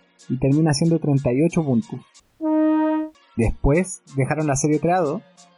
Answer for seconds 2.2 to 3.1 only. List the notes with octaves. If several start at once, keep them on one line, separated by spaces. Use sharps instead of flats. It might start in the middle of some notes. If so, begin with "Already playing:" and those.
D#4